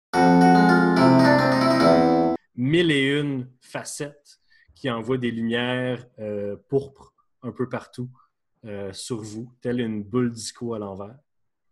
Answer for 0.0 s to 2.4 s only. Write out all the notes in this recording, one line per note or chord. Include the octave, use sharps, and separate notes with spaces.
F2 F#4
F#4
G#3
F4
C3 E4
D#4
D4
C4
D#4
E4
D#4
E2 E4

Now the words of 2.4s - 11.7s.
mille et une facettes qui envoient des lumières euh, pourpres un peu partout euh, sur vous, telle une boule disco à l'envers.